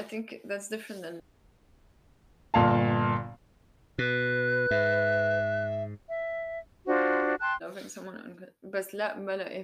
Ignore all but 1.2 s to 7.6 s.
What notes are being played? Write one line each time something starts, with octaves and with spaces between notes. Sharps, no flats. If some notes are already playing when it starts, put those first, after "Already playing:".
G1 A#2 F5 A5
B2 B4 F#6
G#2 E5
E5
D4 F4 F#4 C5
G5 A5 C6 F#6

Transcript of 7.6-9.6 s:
loving someone uncon- بس لا بلا